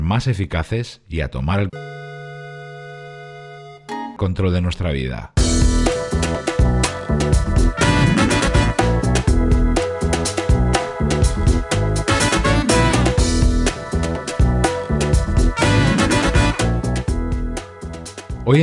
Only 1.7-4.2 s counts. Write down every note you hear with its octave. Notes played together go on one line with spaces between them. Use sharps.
D3 G#4 B4 F5
A#3 C#4 D#4 G#4 A#5